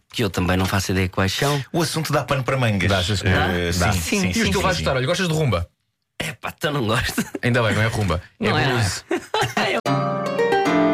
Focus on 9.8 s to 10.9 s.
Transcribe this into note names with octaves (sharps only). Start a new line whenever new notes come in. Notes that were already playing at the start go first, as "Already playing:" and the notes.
F2 C#3 G3 D5
C#5
A#4
G4
A2 F3 A3 D4